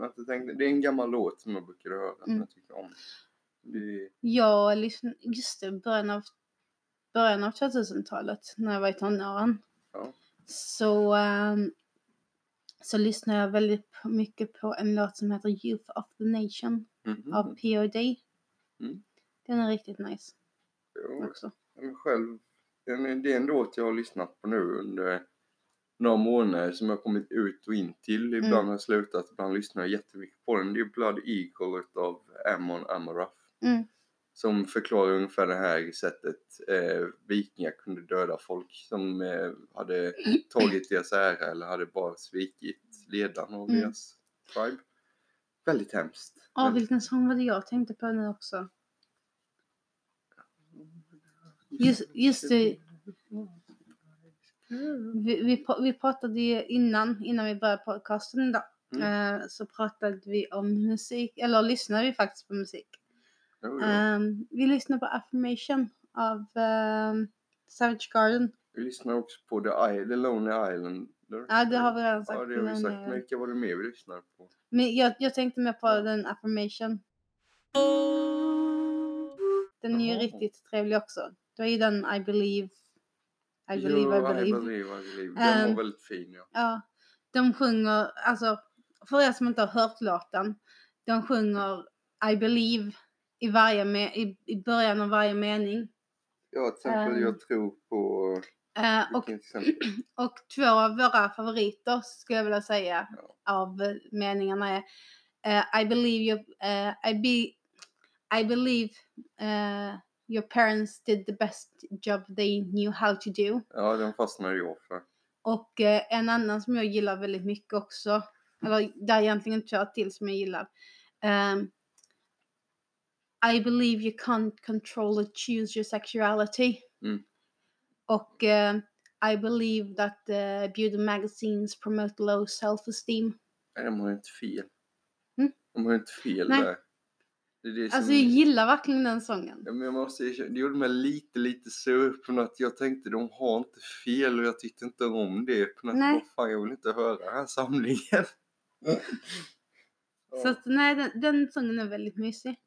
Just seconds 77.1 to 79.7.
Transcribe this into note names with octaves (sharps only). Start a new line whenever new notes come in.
C#4 D#4
G4